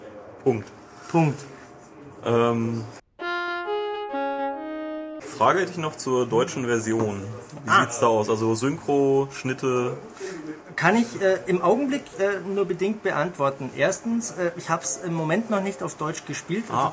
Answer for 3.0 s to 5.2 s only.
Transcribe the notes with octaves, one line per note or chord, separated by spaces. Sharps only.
F4
G#4
C#4
D#4